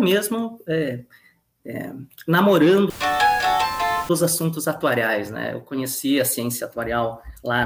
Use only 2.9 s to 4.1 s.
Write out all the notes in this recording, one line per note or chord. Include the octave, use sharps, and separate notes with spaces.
D4 F#4 A4
B3 G#5
D4 F#4 A4
C4 A5
F4 A4